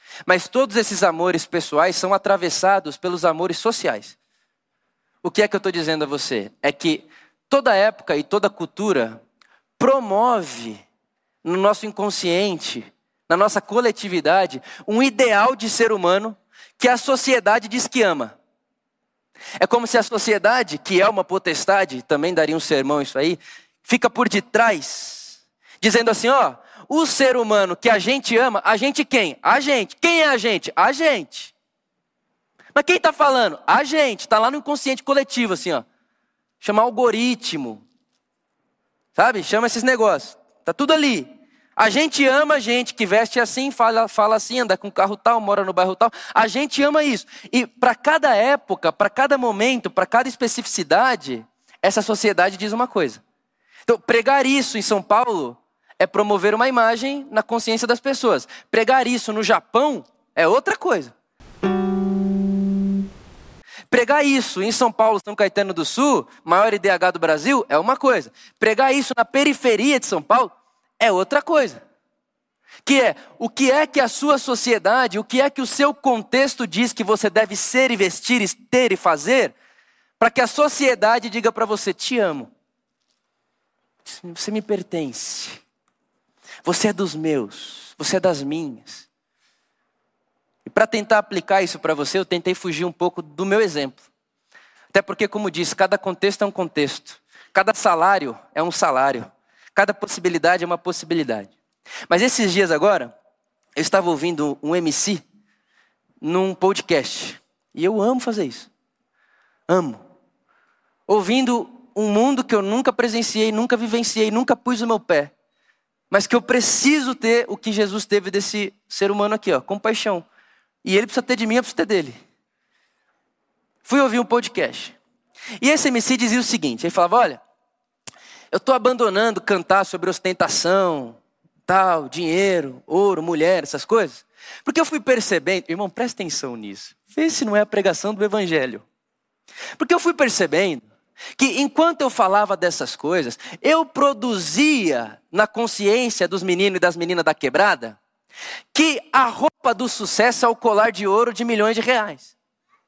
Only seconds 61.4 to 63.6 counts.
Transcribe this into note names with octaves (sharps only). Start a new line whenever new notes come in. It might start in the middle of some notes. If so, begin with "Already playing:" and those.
G3 F#4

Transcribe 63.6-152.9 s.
Pregar isso em São Paulo, São Caetano do Sul, maior IDH do Brasil, é uma coisa. Pregar isso na periferia de São Paulo é outra coisa. Que é o que é que a sua sociedade, o que é que o seu contexto diz que você deve ser e vestir, e ter e fazer, para que a sociedade diga para você: te amo. Você me pertence. Você é dos meus, você é das minhas. E para tentar aplicar isso para você, eu tentei fugir um pouco do meu exemplo. Até porque, como disse, cada contexto é um contexto, cada salário é um salário, cada possibilidade é uma possibilidade. Mas esses dias agora, eu estava ouvindo um MC num podcast. E eu amo fazer isso. Amo. Ouvindo um mundo que eu nunca presenciei, nunca vivenciei, nunca pus o meu pé mas que eu preciso ter o que Jesus teve desse ser humano aqui, ó, compaixão. E ele precisa ter de mim, eu preciso ter dele. Fui ouvir um podcast. E esse MC dizia o seguinte: ele falava, olha, eu estou abandonando cantar sobre ostentação, tal, dinheiro, ouro, mulher, essas coisas, porque eu fui percebendo, irmão, presta atenção nisso. Vê se não é a pregação do evangelho. Porque eu fui percebendo que enquanto eu falava dessas coisas, eu produzia na consciência dos meninos e das meninas da quebrada que a roupa do sucesso é o colar de ouro de milhões de reais.